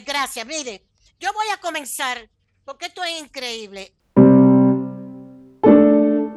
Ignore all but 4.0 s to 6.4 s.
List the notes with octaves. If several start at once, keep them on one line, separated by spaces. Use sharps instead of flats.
C3 G3 C4
A3 D4 A4